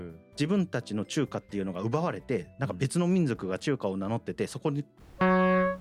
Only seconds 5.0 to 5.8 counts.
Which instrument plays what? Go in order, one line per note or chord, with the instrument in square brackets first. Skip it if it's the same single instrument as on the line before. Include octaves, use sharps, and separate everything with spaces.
[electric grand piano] F#3 [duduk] C#5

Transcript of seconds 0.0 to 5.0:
自分たちの中華っていうのが奪われてなんか別の民族が中華を名乗っててそこに